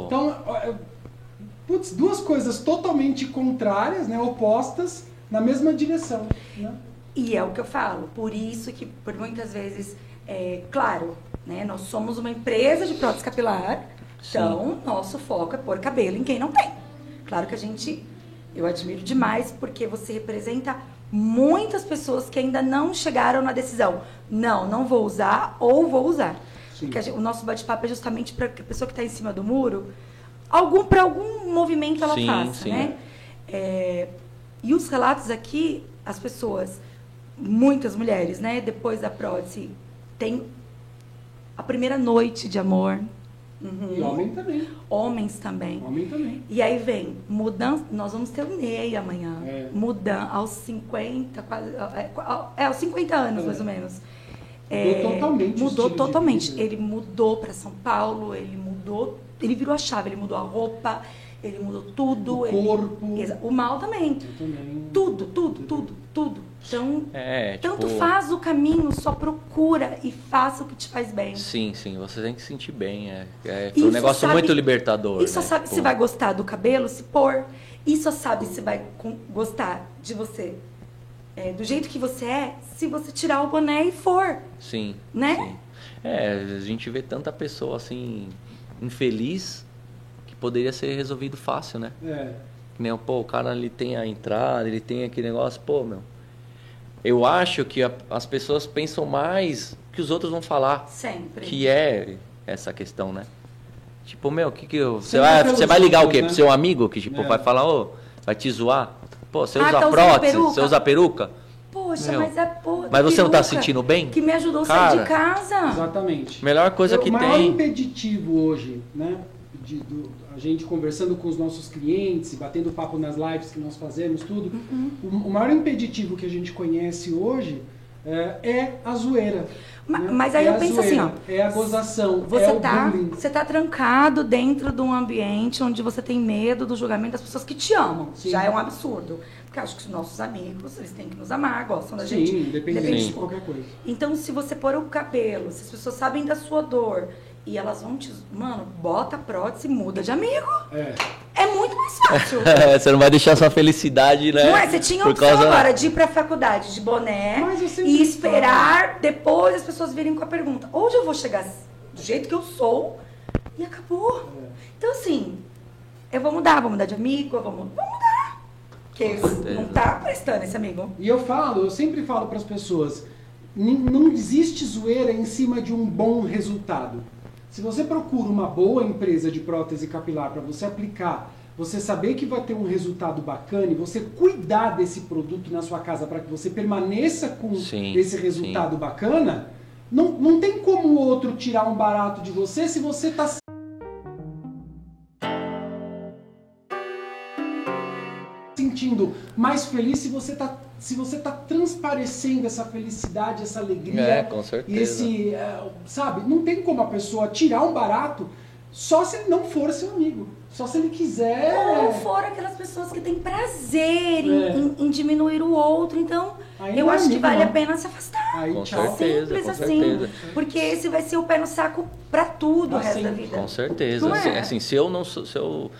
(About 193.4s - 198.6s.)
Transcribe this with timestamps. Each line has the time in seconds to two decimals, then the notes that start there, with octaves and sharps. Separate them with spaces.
193.48 G#2 D#4
193.81 C2 G4 A#4
194.04 D3 F#4
194.18 G#1 F2 D#3 E3
194.44 C4
194.59 B1
195.22 F2 C3 A3 D#4 A4
196.71 B3 F#4 G4 D5
197.38 C#4 D#4 E4
197.66 C#3 F#3 G4 A#4 C5 E5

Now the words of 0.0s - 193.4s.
Então, é, putz, duas coisas totalmente contrárias, né, opostas, na mesma direção. Né? E é o que eu falo. Por isso que, por muitas vezes, é claro, né? Nós somos uma empresa de prótese capilar. Sim. Então, nosso foco é pôr cabelo em quem não tem. Claro que a gente, eu admiro demais porque você representa muitas pessoas que ainda não chegaram na decisão. Não, não vou usar ou vou usar. Sim. Porque a gente- o nosso bate-papo é justamente para a pessoa que está em cima do muro, algum para algum movimento ela Sim, faça, sim. né? É, e os relatos aqui, as pessoas, muitas mulheres, né? Depois da prótese, tem a primeira noite de amor. Uhum. E homem também. Homens também. Homem também. E aí vem, mudança. Nós vamos ter o Ney amanhã. É. Mudan aos 50, quase. É, é, aos 50 anos, É. mais ou menos. Mudou totalmente Mudou totalmente. Ele mudou para São Paulo, ele mudou. Ele virou a chave, ele mudou a roupa, ele mudou tudo. O ele- corpo. Exa- O mal também. Também. Tudo, tudo. Então, É, tanto tipo, faz o caminho, só procura e faça o que te faz bem. Sim, sim, você tem que se sentir bem. É, é um negócio sabe- muito libertador. E só né? sabe Tipo, se vai gostar do cabelo, se pôr. E só sabe se vai com- gostar de você é, do jeito que você é, se você tirar o boné e for. Sim. Né? sim. É, a gente vê tanta pessoa assim, infeliz, que poderia ser resolvido fácil, né? É. Que nem, pô, o cara ele tem a entrada, ele tem aquele negócio, pô, meu. Eu acho que a- as pessoas pensam mais que os outros vão falar, Sempre. que é essa questão, né? Tipo, meu, que que eu, você vai, pelos você vai ligar o quê? né? Pro seu amigo que tipo É. vai falar, ô, vai te zoar? Pô, você Ah, usa tá prótese, peruca? você usa peruca? Poxa, Meu, mas é porra. mas você não tá se sentindo bem? Que me ajudou a sair de casa. Exatamente. Melhor coisa que o maior tem. impeditivo hoje, né? De, do- a gente conversando com os nossos clientes, batendo papo nas lives que nós fazemos, tudo. Uhum. O, o maior impeditivo que a gente conhece hoje é, é a zoeira. Ma- né? mas aí É eu penso zoeira, assim, ó, É a gozação, Você é tá, bullying. você tá trancado dentro de um ambiente onde você tem medo do julgamento das pessoas que te amam. Sim. Já é um absurdo. Porque acho que os nossos amigos, eles têm que nos amar, gostam da Sim, gente. independente depende de de qualquer coisa. Então, se você pôr o cabelo, se as pessoas sabem da sua dor e elas vão te. Mano, bota a prótese e muda de amigo. É. É muito mais fácil. você não vai deixar sua felicidade, né? Não é? Você tinha opção causa- agora de ir pra faculdade de boné e esperar depois as pessoas virem com a pergunta. Hoje eu vou chegar do jeito que eu sou e acabou. É. Então, assim, eu vou mudar, vou mudar de amigo, eu vou, vou mudar. Porque não tá prestando esse amigo. E eu falo, eu sempre falo para as pessoas, "Nin- não existe zoeira em cima de um bom resultado. Se você procura uma boa empresa de prótese capilar para você aplicar, você saber que vai ter um resultado bacana e você cuidar desse produto na sua casa para que você permaneça com Sim, esse resultado bacana, não, não tem como o outro tirar um barato de você se você está se